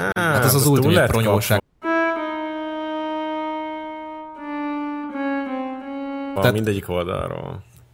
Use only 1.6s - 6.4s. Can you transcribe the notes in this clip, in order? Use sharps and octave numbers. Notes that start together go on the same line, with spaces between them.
E4
D#4
D4
C#4
C4
C#4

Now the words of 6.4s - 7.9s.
Tehát... mindegyik oldalról.